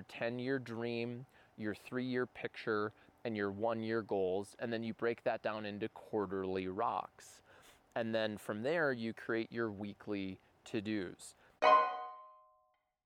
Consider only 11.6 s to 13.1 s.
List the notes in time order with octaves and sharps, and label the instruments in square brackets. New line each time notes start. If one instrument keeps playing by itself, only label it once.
[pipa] D#5 F#5 B5 C6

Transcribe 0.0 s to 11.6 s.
10 year dream your three year picture and your one year goals. And then you break that down into quarterly rocks. And then from there you create your weekly to-dos.